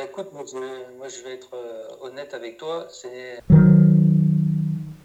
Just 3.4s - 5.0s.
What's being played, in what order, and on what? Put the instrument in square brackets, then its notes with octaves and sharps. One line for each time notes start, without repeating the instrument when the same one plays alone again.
[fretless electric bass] D#3 F#3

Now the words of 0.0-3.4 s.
écoute, moi je, vais être euh, honnête avec toi. C'est